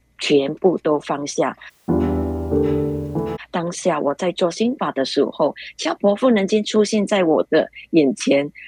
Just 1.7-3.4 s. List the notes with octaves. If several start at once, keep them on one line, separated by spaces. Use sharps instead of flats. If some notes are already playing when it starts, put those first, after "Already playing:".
E2 E3 G3 D4 F4
D3 A3 D4 G4 A#4
E3 A3